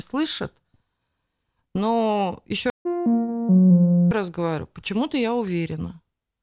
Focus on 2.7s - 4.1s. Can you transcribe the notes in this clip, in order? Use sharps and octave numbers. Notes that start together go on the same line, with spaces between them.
F4
A#3
A#3
F#3
F3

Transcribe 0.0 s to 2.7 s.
слышит, но еще